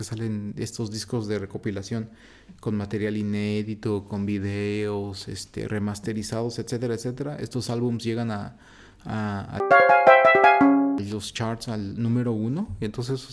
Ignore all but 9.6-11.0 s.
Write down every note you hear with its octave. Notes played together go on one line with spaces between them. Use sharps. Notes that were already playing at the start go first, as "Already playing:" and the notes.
Already playing: G4
C#5 F5
C5
F5 G#5
C5 E5 G5
E5
G4
F5 G#5
C#4